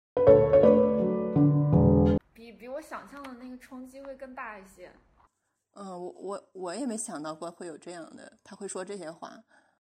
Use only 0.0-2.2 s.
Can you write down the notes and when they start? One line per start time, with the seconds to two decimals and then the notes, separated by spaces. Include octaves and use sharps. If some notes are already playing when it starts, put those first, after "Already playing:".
0.17 B4
0.27 D2 A4 C#5
0.53 C#5
0.63 A3 B4 D5
1.00 F#3
1.36 D3
1.73 E1